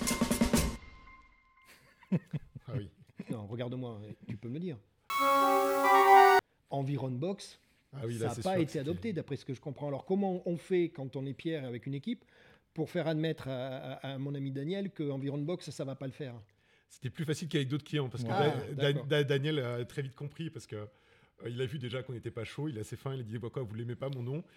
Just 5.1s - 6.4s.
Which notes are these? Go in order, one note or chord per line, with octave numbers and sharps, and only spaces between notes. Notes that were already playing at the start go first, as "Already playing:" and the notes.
Already playing: C#6 E6
C#4
G4
C#4
G4 B5 D6
A#5 C#6
G4 G5 B5
F#5 A#5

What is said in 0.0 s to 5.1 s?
Ah oui. Non, regarde-moi, tu peux me le dire.